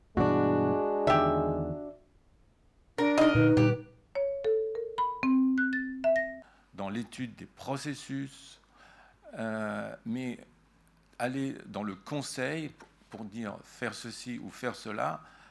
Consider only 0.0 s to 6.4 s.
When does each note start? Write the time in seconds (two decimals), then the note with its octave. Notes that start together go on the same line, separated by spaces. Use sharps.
0.17 G2 B2 E3 G#3 D4 F#4
1.07 E2 D3 D#3 G4 E5
2.98 D4 A#4
3.18 D#4 A#4 D#5
3.35 A#2 D3 D#4 B4
3.57 A#2 D3 G3 G4
4.15 C#5
4.44 A4
4.75 A#4
4.98 B5
5.23 C4
5.58 F#6
5.73 A6
6.04 E5
6.16 A#6